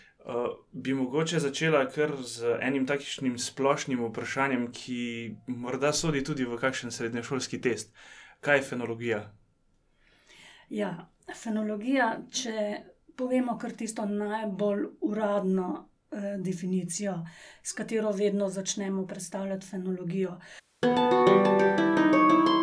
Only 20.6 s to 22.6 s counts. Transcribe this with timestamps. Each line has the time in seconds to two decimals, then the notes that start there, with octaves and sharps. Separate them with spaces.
20.83 B3
20.97 A5
21.11 F#4
21.27 G3
21.45 A5
21.59 G4
21.78 E4
21.97 D#4
22.13 C#5
22.30 E4
22.46 C6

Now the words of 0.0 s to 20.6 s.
Uh, bi mogoče začela kar z enim takšnim splošnim vprašanjem, ki morda sodi tudi v kakšen srednješolski test. Kaj je fenologija? Ja, fenologija, če povemo kar tisto najbolj uradno Eh, definicijo, s katero vedno začnemo predstavljati fenologijo.